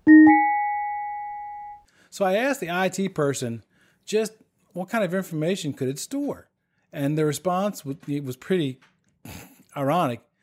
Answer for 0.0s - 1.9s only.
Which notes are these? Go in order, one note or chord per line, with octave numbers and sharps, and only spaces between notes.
D#4 A#6
G#5 B6 C#7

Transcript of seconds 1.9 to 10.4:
So I asked the IT person just what kind of information could it store? And the response was pretty ironic.